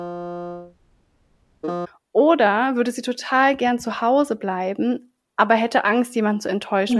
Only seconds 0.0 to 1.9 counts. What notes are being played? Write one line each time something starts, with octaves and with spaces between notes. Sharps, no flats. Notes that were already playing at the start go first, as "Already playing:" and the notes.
Already playing: F3
D#3
F3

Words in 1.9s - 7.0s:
Oder würde sie total gern zu Hause bleiben, aber hätte Angst, jemanden zu enttäuschen, mhm.